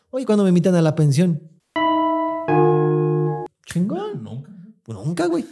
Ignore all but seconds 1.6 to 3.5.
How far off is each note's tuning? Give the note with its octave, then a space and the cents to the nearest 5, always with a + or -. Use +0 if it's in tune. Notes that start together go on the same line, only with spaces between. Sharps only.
D#4 +20 E5 +0 B5 +0
D#3 -40 F4 +40 G#5 +0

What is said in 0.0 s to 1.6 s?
oye, cuando me invitan a la pensión,